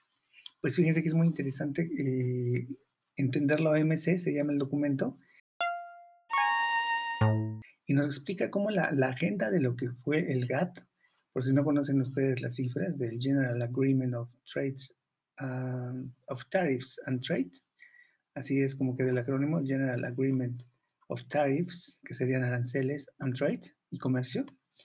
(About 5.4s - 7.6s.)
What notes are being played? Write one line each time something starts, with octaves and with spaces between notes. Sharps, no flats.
F5
G#5 A#5 C#6
A2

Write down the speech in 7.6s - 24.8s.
y nos explica cómo la, agenda de lo que fue el GATT, por si no conocen ustedes las cifras del General Agreement of Trades of Tariffs and Trade, así es como que del acrónimo General Agreement of Tariffs, que serían aranceles and trade y comercio.